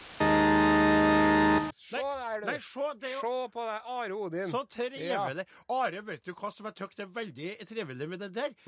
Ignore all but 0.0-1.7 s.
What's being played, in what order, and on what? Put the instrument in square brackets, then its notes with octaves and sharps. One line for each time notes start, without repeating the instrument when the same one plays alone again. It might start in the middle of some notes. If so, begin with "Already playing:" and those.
[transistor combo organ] D#2 G#3 D#4 A5 A#5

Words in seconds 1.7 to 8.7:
Se der, du. nei, se, det jo- Se på deg, Are Odin. Så trivelig. Are, vet du hva som jeg syns er veldig trivelig med det der?